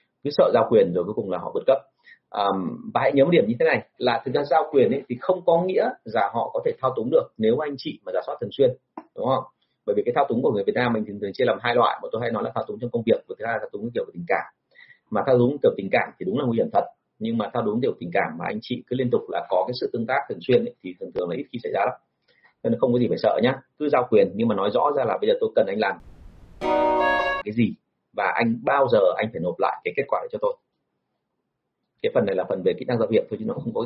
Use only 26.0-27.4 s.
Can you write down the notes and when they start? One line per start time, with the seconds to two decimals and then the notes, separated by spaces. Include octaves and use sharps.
26.61 G3 B3 D#4 F#4
26.99 C#5 F5